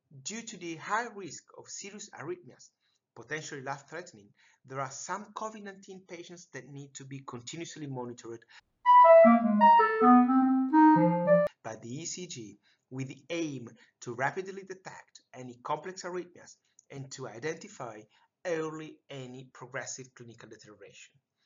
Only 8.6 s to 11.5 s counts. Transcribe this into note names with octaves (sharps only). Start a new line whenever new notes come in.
B5
E5
A#3
G#3
A#5
A4
B3
C4
C4
D#4
F3
D5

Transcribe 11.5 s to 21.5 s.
by the ECG with the aim to rapidly detect any complex arrhythmias and to identify early any progressive clinical deterioration.